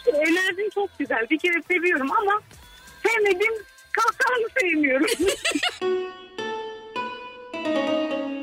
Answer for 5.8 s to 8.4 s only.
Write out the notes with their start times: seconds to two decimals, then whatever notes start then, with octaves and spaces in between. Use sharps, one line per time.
5.82 F#4
6.38 A4
6.96 B4
7.54 E4
7.65 D#4
7.76 C#4
7.87 D#4
8.11 C#4